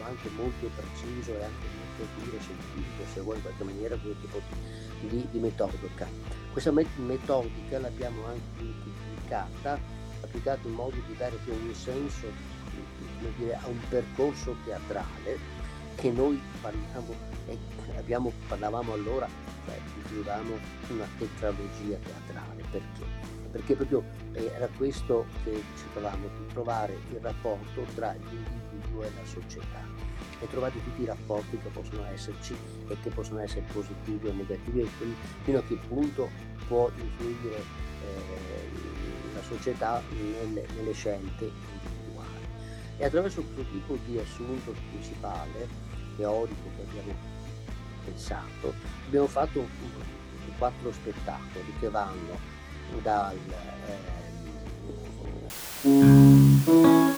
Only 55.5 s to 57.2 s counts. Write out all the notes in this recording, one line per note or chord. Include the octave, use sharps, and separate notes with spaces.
C#3
C#2
E3
C#4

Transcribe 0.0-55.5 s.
anche molto preciso e anche molto dire scientifico, se vuoi in qualche maniera, questo tipo di, di metodica. Questa metodica l'abbiamo anche applicata, applicata in modo di dare più un senso dire, a un percorso teatrale che noi parliamo, e abbiamo, parlavamo allora, beh, una tetralogia teatrale. Perché? Perché proprio era questo che cercavamo di trovare il rapporto tra l'individuo e la società e trovate tutti i rapporti che possono esserci e che possono essere positivi o negativi e fino a che punto può influire eh, la società nelle, nelle scelte individuali. E attraverso questo tipo di assunto principale, teorico che abbiamo pensato, abbiamo fatto quattro spettacoli che vanno dal eh,